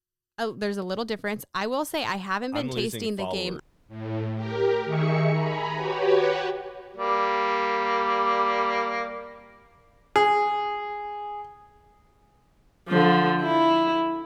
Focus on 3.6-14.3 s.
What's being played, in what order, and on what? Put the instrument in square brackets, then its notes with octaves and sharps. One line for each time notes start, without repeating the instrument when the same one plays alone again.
[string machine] A2
G4 A#4
D#3 D#4 G#4 E5 C#6 C#7
G#5 A#5 B5
F#4 G4 B4 C#5
[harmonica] G3 A#3
[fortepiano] G#4
[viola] D3 F3
E4